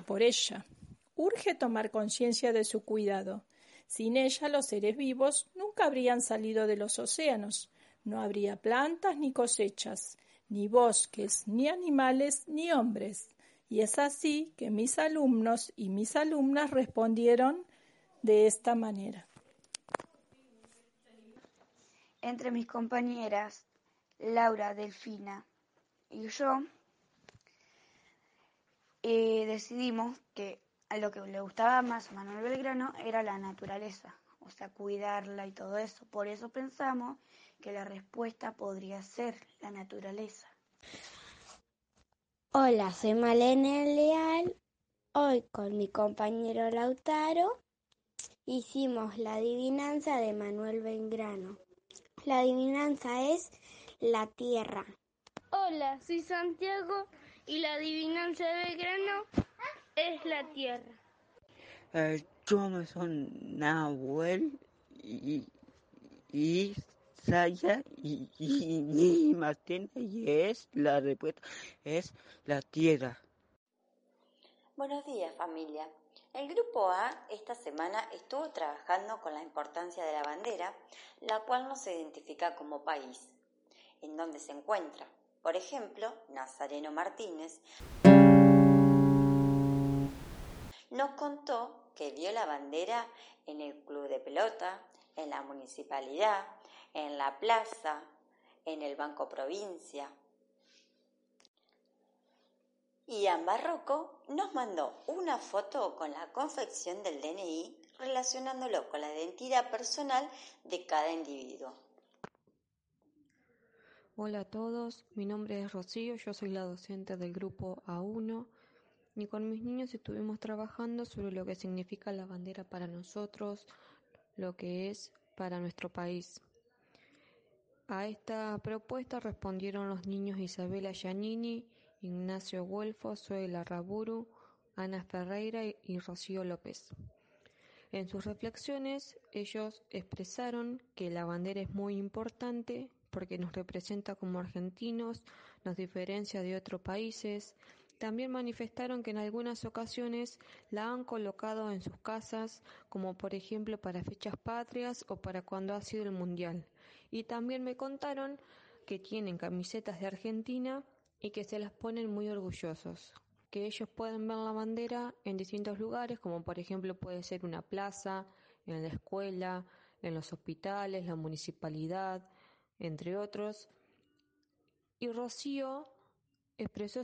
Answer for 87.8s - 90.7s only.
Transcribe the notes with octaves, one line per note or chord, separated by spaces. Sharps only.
C#3 G3